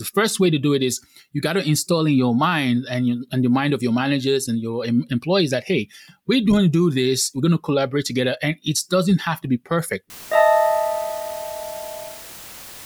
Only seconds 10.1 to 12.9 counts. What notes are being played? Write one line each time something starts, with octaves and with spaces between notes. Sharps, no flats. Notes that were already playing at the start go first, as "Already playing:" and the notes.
D#5 E5 A5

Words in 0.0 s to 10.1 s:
The first way to do it is you got to install in your mind and, your, and the mind of your managers and your em- employees that, hey, we're going to do this. We're going to collaborate together and it doesn't have to be perfect.